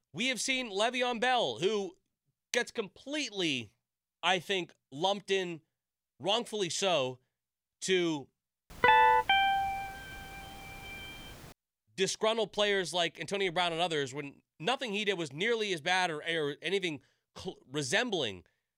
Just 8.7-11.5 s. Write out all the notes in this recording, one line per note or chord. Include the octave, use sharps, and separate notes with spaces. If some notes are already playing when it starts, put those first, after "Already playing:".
B4 A5
G5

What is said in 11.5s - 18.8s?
disgruntled players like Antonio Brown and others when nothing he did was nearly as bad or, or anything cl- resembling